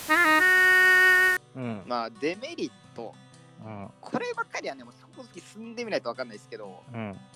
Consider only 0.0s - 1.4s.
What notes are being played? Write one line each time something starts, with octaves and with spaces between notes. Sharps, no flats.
D#4
F4
D#4
F#4